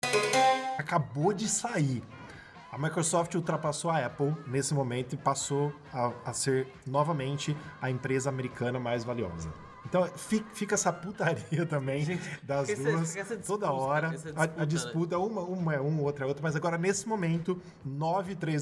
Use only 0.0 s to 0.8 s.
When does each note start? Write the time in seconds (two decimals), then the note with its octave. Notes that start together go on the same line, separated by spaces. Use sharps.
0.03 B3
0.13 G#3
0.23 B3
0.33 C4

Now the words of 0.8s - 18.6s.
acabou de sair. A Microsoft ultrapassou a Apple nesse momento e passou a, a ser novamente a empresa americana mais valiosa. Então fi- fica essa putaria também das fica essa- duas essa toda disputa, hora. essa a, a disputa, né? disputa, uma, uma é um, outra é outra, mas agora nesse momento, 9 e 3